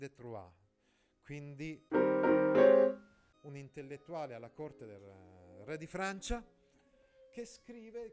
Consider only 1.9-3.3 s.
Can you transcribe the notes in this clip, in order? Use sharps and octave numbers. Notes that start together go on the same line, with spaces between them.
D#3 G3 C4 G4 A#4
D#3 G3 C4 G4 A#4
G#3 C4 G4 C#5